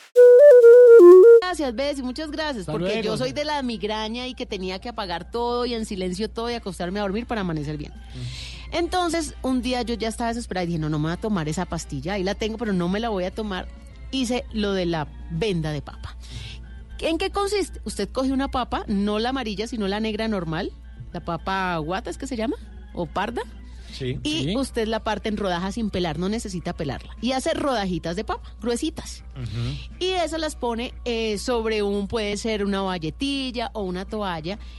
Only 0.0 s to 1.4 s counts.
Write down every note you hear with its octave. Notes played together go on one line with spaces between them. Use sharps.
B4
D5
B4
A#4
B4
A#4
F4
F#4
A#4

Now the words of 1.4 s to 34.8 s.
gracias, Bessie, muchas gracias, Hasta porque luego. yo soy de la migraña y que tenía que apagar todo y en silencio todo y acostarme a dormir para amanecer bien. Entonces, un día yo ya estaba desesperada y dije, no, no me voy a tomar esa pastilla, ahí la tengo, pero no me la voy a tomar. Hice lo de la venda de papa. ¿En qué consiste? Usted coge una papa, no la amarilla, sino la negra normal, la papa guata, ¿es que se llama? ¿O parda? Sí. Y usted la parte en rodajas sin pelar, no necesita pelarla. Y hace rodajitas de papa, gruesitas. Y esas las pone eh, sobre un, puede ser una valletilla o una toalla,